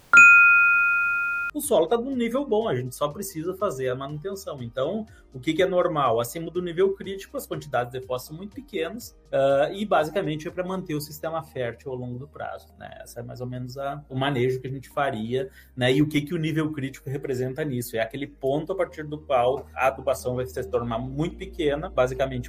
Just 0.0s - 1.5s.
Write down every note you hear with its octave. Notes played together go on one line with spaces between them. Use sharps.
F6 D#7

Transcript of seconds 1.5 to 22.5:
O solo está num nível bom, a gente só precisa fazer a manutenção. Então, o que, que é normal? Acima do nível crítico, as quantidades de fósforo são muito pequenas uh, e basicamente é para manter o sistema fértil ao longo do prazo. Né? Essa é mais ou menos a, o manejo que a gente faria né? e o que, que o nível crítico representa nisso. É aquele ponto a partir do qual a adubação vai se tornar muito pequena, basicamente